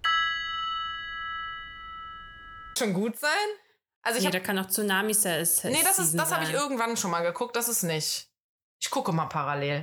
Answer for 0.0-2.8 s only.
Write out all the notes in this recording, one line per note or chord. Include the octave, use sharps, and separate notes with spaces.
E6 G#6 B6 F#7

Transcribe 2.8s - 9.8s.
schon gut sein. Also ich nee, hab, da kann auch Tsunamis ja ist. nee, das ist, das habe ich irgendwann schon mal geguckt. Das ist nicht. Ich gucke mal parallel.